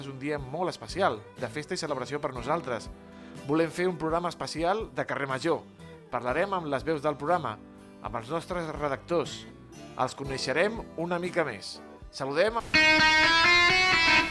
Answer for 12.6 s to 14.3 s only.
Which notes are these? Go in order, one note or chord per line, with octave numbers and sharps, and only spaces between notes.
D#4
D#4
E4
F4
F#4
E4
D#4